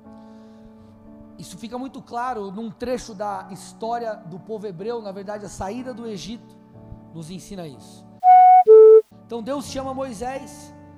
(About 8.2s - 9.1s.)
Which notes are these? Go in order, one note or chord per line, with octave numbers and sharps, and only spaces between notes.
F#5
A4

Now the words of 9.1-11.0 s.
Então Deus chama Moisés,